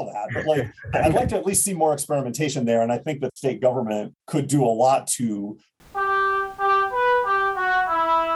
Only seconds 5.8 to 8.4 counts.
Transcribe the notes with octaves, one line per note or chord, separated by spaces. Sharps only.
G4
G4
B4
G4
F#4
E4